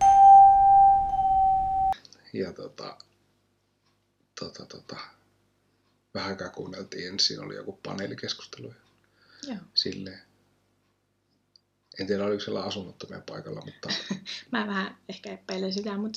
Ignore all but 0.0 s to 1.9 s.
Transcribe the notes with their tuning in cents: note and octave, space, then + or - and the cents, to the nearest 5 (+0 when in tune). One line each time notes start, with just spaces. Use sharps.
G5 +5
G5 -30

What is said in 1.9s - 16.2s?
Ja tota, tota, tota, vähän aikaa kuunneltiin, siinä oli joku paneelikeskustelu Joo. silleen. En tiedä, oliko siellä asunnottomia paikalla, mutta Mä vähän ehkä epäilen sitä, mutta